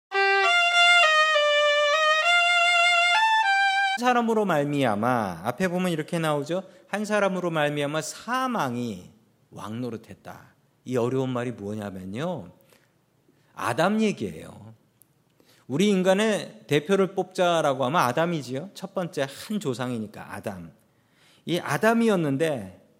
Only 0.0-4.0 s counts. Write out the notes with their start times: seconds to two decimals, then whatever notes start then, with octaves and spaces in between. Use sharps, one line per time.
0.13 G4
0.44 F5
0.74 F5
1.03 D#5
1.34 D5
1.94 D#5
2.24 F5
3.15 A5
3.45 G5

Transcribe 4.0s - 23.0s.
사람으로 말미암아 앞에 보면 이렇게 나오죠. 한 사람으로 말미암아 사망이 왕 노릇했다. 이 어려운 말이 뭐냐면요. 아담 얘기예요. 우리 인간의 대표를 뽑자라고 하면 아담이지요. 첫 번째 한 조상이니까 아담. 이 아담이었는데